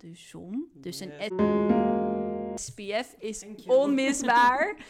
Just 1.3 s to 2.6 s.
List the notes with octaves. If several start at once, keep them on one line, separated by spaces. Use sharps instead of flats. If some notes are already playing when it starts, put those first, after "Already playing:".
Already playing: F#3
G#3
A#3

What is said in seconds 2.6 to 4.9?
SPF is onmisbaar.